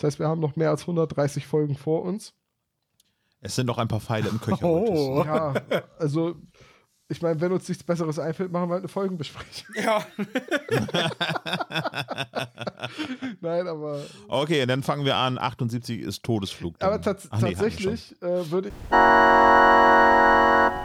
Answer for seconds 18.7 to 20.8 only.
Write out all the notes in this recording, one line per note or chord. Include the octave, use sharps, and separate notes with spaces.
A#3 C#4 E4 F#4 A#5 F#6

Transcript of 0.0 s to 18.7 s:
heißt, wir haben noch mehr als 130 Folgen vor uns. Es sind noch ein paar Pfeile im Köcher. Oh. Ja, also ich meine, wenn uns nichts Besseres einfällt, machen wir halt eine Folgenbesprechung. Ja. Nein, aber. Okay, dann fangen wir an. 78 ist Todesflug. Dann. Aber tats Ach, nee, tatsächlich äh, würde